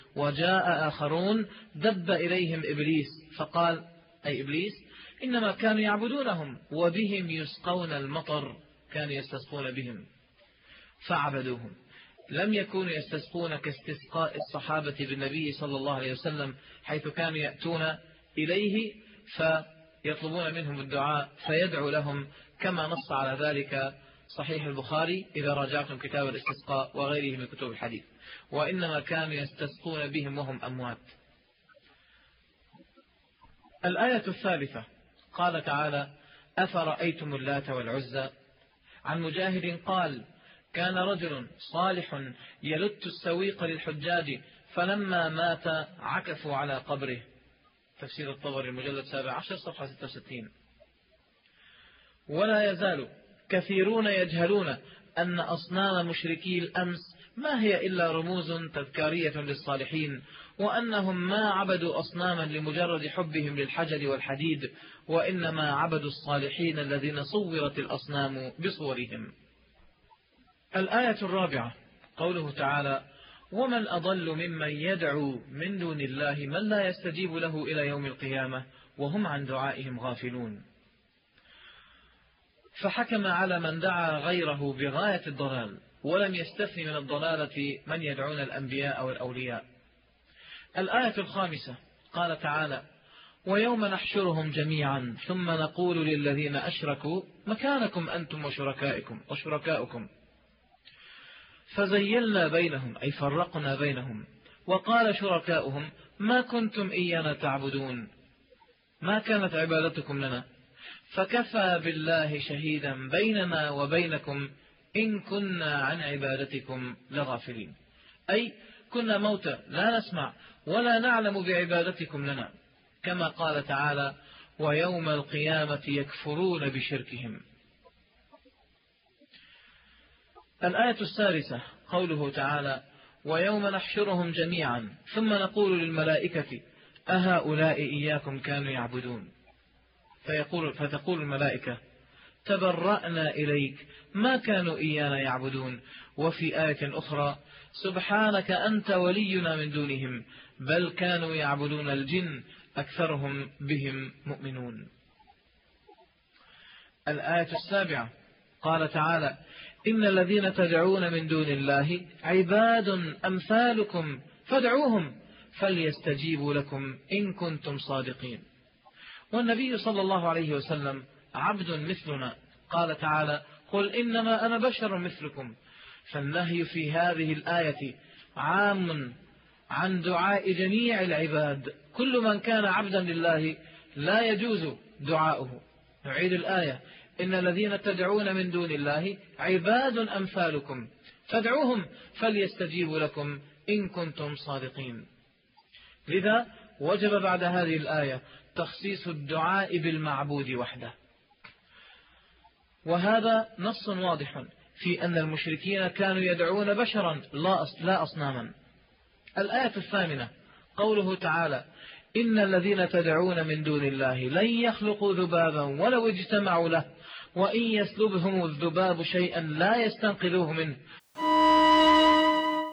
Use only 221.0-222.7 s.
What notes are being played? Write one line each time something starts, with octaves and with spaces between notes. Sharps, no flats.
D#4 B5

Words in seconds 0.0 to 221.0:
وجاء آخرون دب إليهم إبليس فقال أي إبليس إنما كانوا يعبدونهم وبهم يسقون المطر كانوا يستسقون بهم فعبدوهم. لم يكونوا يستسقون كاستسقاء الصحابة بالنبي صلى الله عليه وسلم حيث كانوا يأتون إليه فيطلبون منهم الدعاء فيدعو لهم كما نص على ذلك صحيح البخاري إذا راجعتم كتاب الاستسقاء وغيره من كتب الحديث وإنما كانوا يستسقون بهم وهم أموات. الآية الثالثة قال تعالى أفرأيتم اللات والعزى؟ عن مجاهد قال كان رجل صالح يلت السويق للحجاج فلما مات عكفوا على قبره. تفسير الطبري المجلد 17 صفحة 66 ولا يزال كثيرون يجهلون أن أصنام مشركي الأمس ما هي إلا رموز تذكارية للصالحين وأنهم ما عبدوا أصناما لمجرد حبهم للحجر والحديد وإنما عبدوا الصالحين الذين صورت الأصنام بصورهم. الآية الرابعة قوله تعالى ومن أضل ممن يدعو من دون الله من لا يستجيب له إلى يوم القيامة وهم عن دعائهم غافلون. فحكم على من دعا غيره بغاية الضلال ولم يستثن من الضلالة من يدعون الأنبياء والأولياء الآية الخامسة قال تعالى ويوم نحشرهم جميعا ثم نقول للذين أشركوا مكانكم أنتم وشركائكم وشركاؤكم. فزيلنا بينهم أي فرقنا بينهم وقال شركاؤهم ما كنتم إيانا تعبدون. ما كانت عبادتكم لنا؟ فكفى بالله شهيدا بيننا وبينكم. إن كنا عن عبادتكم لغافلين. أي كنا موتى لا نسمع ولا نعلم بعبادتكم لنا. كما قال تعالى ويوم القيامة يكفرون بشركهم. الآية السادسة قوله تعالى ويوم نحشرهم جميعا. ثم نقول للملائكة أهؤلاء إياكم كانوا يعبدون. فيقول فتقول الملائكة تبرأنا إليك ما كانوا إيانا يعبدون. وفي آية أخرى سبحانك أنت ولينا من دونهم بل كانوا يعبدون الجن أكثرهم بهم مؤمنون. الآية السابعة قال تعالى إن الذين تدعون من دون الله عباد أمثالكم فادعوهم فليستجيبوا لكم إن كنتم صادقين. والنبي صلى الله عليه وسلم عبد مثلنا. قال تعالى قل إنما أنا بشر مثلكم. فالنهي في هذه الآية عام عن دعاء جميع العباد. كل من كان عبدا لله لا يجوز دعاؤه. نعيد الآية إن الذين تدعون من دون الله عباد أمثالكم. فادعوهم فليستجيبوا لكم إن كنتم صادقين. لذا وجب بعد هذه الآية تخصيص الدعاء بالمعبود وحده. وهذا نص واضح في أن المشركين كانوا يدعون بشرا لا أصناما. الآية الثامنة قوله تعالى إن الذين تدعون من دون الله لن يخلقوا ذبابا ولو اجتمعوا له وإن يسلبهم الذباب شيئا لا يستنقذوه منه